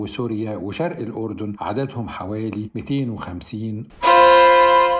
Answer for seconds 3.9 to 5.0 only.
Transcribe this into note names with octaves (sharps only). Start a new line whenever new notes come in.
F4 C5 B5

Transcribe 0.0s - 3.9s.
وسوريا وشرق الأردن عددهم حوالي 250